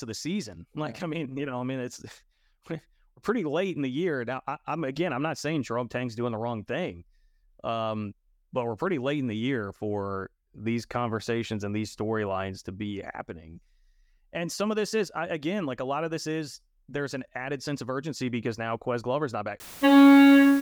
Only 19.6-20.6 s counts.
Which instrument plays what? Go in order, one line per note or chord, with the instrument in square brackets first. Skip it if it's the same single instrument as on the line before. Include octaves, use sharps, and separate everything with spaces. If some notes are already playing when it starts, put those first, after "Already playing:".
[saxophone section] C#4